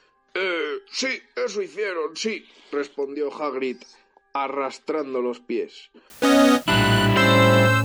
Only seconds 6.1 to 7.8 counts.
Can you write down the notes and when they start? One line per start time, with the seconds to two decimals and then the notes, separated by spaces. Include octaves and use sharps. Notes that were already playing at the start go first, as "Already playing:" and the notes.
6.22 B3 C#4 D#5
6.68 A#1 A2 G3 D4 E4 F#6
7.17 A2 C#4 C5 E6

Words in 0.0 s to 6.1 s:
Eh, sí, eso hicieron, sí, respondió Hagrid, arrastrando los pies.